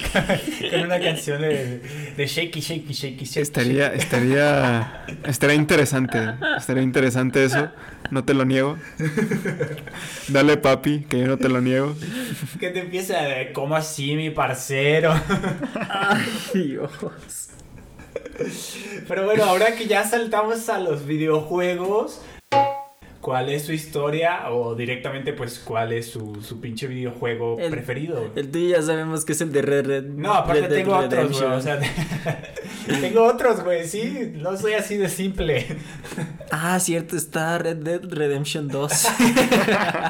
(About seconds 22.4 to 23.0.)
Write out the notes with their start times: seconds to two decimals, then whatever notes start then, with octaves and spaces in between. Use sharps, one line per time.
22.52 C#4